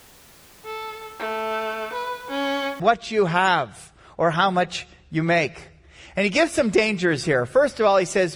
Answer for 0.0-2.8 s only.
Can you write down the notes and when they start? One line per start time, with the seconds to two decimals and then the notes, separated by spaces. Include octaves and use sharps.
0.65 A4
1.19 A3
1.93 B4
2.30 C#4